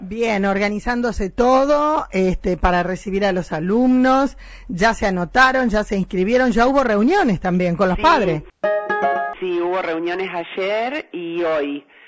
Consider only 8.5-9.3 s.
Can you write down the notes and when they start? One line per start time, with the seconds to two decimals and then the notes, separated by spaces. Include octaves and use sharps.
8.64 G#4 D#5
8.89 G#4
9.02 C#5 F5
9.15 G#4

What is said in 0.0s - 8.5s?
Bien, organizándose todo este, para recibir a los alumnos. Ya se anotaron, ya se inscribieron, ya hubo reuniones también con los Sí, padres.